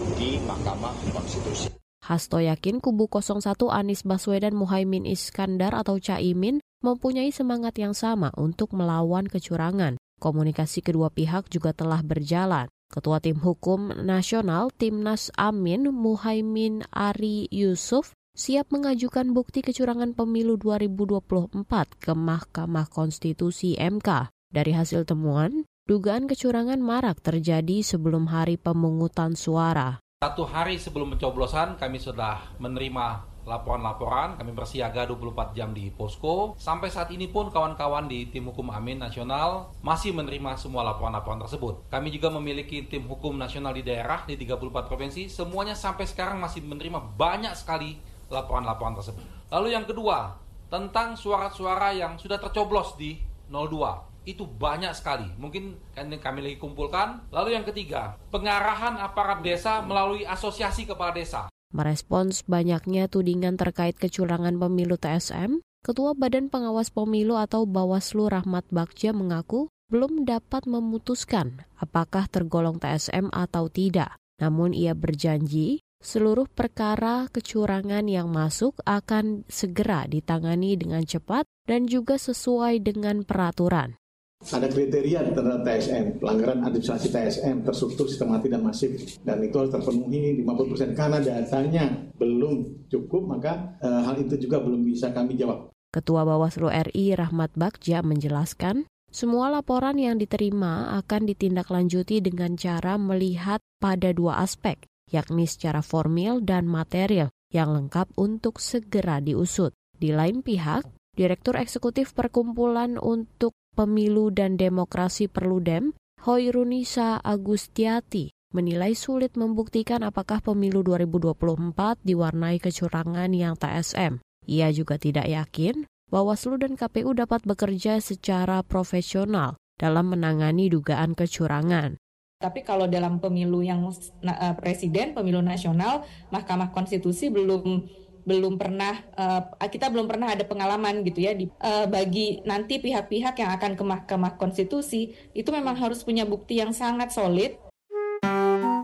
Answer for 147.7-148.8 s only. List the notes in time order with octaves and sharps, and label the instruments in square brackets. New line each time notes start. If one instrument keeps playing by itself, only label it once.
[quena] G#4
[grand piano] G3 [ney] G4 [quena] G5
[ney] B3 [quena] A#5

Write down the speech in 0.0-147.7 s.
di Mahkamah Konstitusi. Hasto yakin kubu 01 Anies Baswedan Muhaimin Iskandar atau Caimin mempunyai semangat yang sama untuk melawan kecurangan. Komunikasi kedua pihak juga telah berjalan. Ketua Tim Hukum Nasional Timnas Amin Muhaimin Ari Yusuf siap mengajukan bukti kecurangan pemilu 2024 ke Mahkamah Konstitusi MK. Dari hasil temuan, dugaan kecurangan marak terjadi sebelum hari pemungutan suara. Satu hari sebelum pencoblosan kami sudah menerima laporan-laporan, kami bersiaga 24 jam di posko. Sampai saat ini pun kawan-kawan di tim hukum Amin Nasional masih menerima semua laporan-laporan tersebut. Kami juga memiliki tim hukum nasional di daerah di 34 provinsi, semuanya sampai sekarang masih menerima banyak sekali laporan-laporan tersebut. Lalu yang kedua, tentang suara-suara yang sudah tercoblos di 02 itu banyak sekali. Mungkin kami lagi kumpulkan. Lalu yang ketiga, pengarahan aparat desa melalui asosiasi kepala desa. Merespons banyaknya tudingan terkait kecurangan pemilu TSM, Ketua Badan Pengawas Pemilu atau Bawaslu Rahmat Bagja mengaku belum dapat memutuskan apakah tergolong TSM atau tidak. Namun ia berjanji seluruh perkara kecurangan yang masuk akan segera ditangani dengan cepat dan juga sesuai dengan peraturan ada kriteria terhadap TSM, pelanggaran administrasi TSM terstruktur, sistematis dan masif dan itu harus terpenuhi 50% karena datanya belum cukup maka e, hal itu juga belum bisa kami jawab. Ketua Bawaslu RI Rahmat Bagja menjelaskan, semua laporan yang diterima akan ditindaklanjuti dengan cara melihat pada dua aspek, yakni secara formil dan material yang lengkap untuk segera diusut. Di lain pihak, Direktur Eksekutif Perkumpulan untuk Pemilu dan Demokrasi Perludem, Hoirunisa Agustiati, menilai sulit membuktikan apakah pemilu 2024 diwarnai kecurangan yang TSM. Ia juga tidak yakin Bawaslu dan KPU dapat bekerja secara profesional dalam menangani dugaan kecurangan. Tapi kalau dalam pemilu yang eh, presiden, pemilu nasional, Mahkamah Konstitusi belum belum pernah uh, kita belum pernah ada pengalaman gitu ya di, uh, bagi nanti pihak-pihak yang akan ke Mahkamah Konstitusi itu memang harus punya bukti yang sangat solid